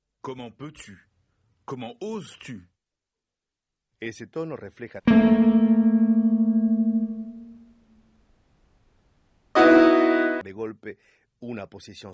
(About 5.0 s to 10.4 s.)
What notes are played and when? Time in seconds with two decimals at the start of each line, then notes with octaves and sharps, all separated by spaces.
5.07 A3 A#3
9.55 B3 D#4 E4 F#4 D#5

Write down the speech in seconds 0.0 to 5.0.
Comment peux-tu Comment oses-tu Ese tono refleja